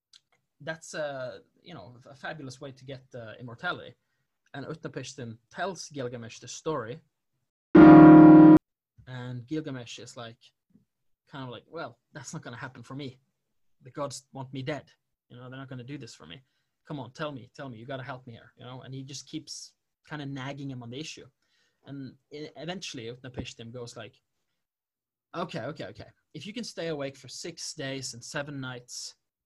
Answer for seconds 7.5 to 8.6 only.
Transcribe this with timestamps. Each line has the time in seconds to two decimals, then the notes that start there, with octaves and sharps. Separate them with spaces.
7.75 D#3 F3 G3 C#4 F4 G4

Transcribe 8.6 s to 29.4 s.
and Gilgamesh is like, kind of like, well, that's not going to happen for me. The gods want me dead. You know, they're not going to do this for me. Come on, tell me, tell me, you got to help me here. You know, and he just keeps kind of nagging him on the issue, and eventually Utnapishtim goes like, okay, okay, okay. If you can stay awake for six days and seven nights,